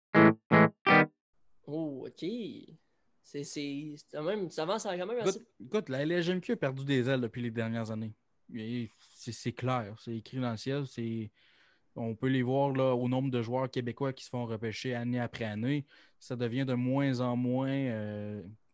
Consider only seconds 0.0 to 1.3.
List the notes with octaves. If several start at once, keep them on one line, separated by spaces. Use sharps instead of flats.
A2 E3 G#3
A2 E3 G#3
D#3 G3 B3 E4 G4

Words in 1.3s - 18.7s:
Oh, OK. C'est, même, ça avance quand même assez. Écoute, la LGMQ a perdu des ailes depuis les dernières années. C'est, clair, c'est écrit dans le ciel. On peut les voir là, au nombre de joueurs québécois qui se font repêcher année après année. Ça devient de moins en moins. Euh,